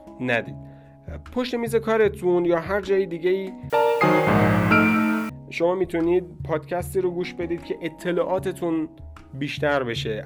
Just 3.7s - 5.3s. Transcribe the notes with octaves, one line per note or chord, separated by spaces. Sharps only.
A#4 D5 A5 A#5
D#3 F#3 C5 G#5 D#6 C7
A#1 G#2
A3 D#4 E6 F6 D7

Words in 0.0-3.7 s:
ندید. پشت میز کارتون یا هر جای دیگه ای